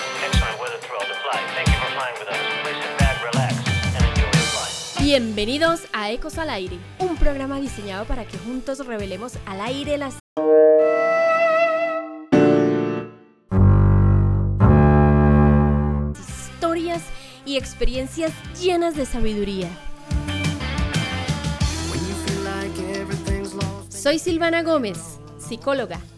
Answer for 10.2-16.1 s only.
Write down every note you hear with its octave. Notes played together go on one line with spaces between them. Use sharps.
D#3
E5
A#2 D3 F3 A3 D4 F#4
G1
D2